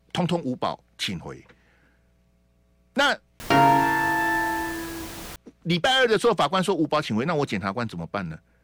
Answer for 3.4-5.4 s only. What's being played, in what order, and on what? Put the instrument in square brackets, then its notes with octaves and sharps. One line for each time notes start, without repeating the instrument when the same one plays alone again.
[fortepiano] C#3 [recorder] E4 [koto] A#4 [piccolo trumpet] A5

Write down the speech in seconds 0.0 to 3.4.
通通无保，请回。那